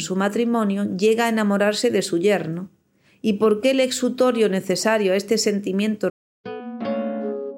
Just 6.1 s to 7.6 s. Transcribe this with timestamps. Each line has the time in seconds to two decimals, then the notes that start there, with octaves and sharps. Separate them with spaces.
6.45 B3 A4
6.62 A#3
6.80 G#3 A3 C#4 D4 F4
7.22 G#4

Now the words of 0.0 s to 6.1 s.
su matrimonio llega a enamorarse de su yerno y por qué el exutorio necesario a este sentimiento